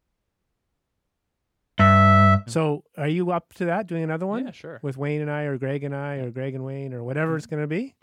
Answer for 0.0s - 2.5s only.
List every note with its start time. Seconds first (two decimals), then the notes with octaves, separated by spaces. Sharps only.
1.79 G2 E5